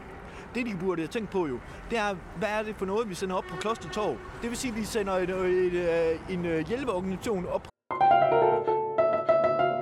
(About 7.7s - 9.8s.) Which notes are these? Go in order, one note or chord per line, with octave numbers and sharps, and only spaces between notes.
C6
G5
F5
E5
A#4
A4
A4
A4
E5
E5
E5
E5
F5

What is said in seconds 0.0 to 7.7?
Det, de burde have tænkt på jo, det er, hvad er det for noget, vi sender op på Klostertorv? Det vil sige, at vi sender en, øh, en, øh, en, en hjælpeorganisation op på